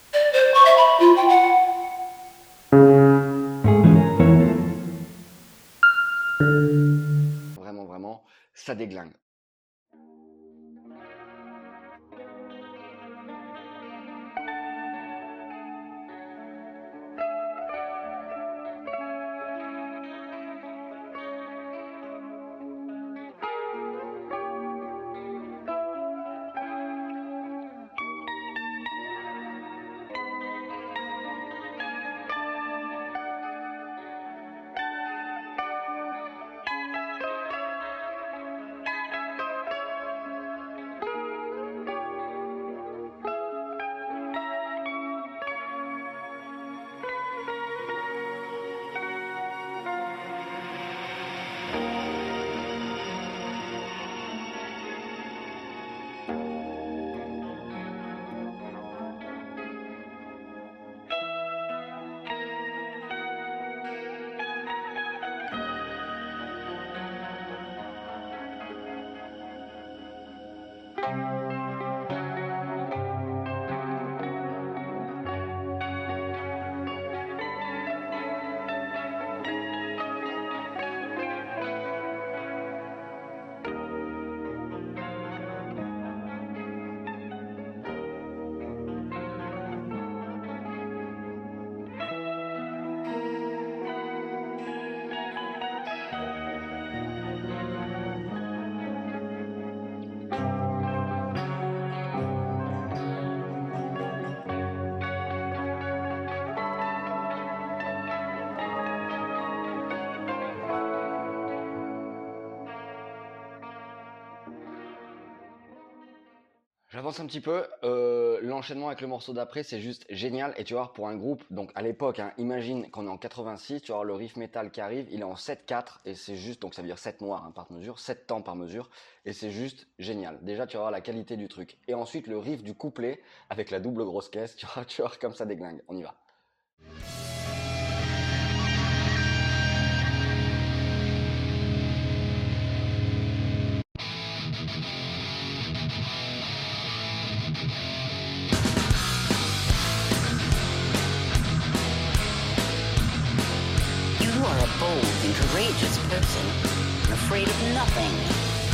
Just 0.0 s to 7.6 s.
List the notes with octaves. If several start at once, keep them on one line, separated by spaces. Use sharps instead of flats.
D5
C5
C#6
E5
B5
F4
G5
F#5
C#3
G#2 A3 G#4
E3 F3 G#3 C#4
A#4
F2 E3 B3 E4 A#4 C#5
F3 A3
F6
D3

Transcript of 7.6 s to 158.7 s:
vraiment, vraiment, ça déglingue. Un petit peu. Euh, L'enchaînement avec le morceau d'après, c'est juste génial. Et tu vois, pour un groupe, donc à l'époque, hein, imagine qu'on est en 86, tu vois le riff metal qui arrive, il est en 7-4 et c'est juste, donc ça veut dire 7 noirs hein, par mesure, 7 temps par mesure, et c'est juste génial. Déjà, tu vas voir la qualité du truc. Et ensuite, le riff du couplet avec la double grosse caisse, tu vois, tu vois comme ça déglingue. On y va. Nothing.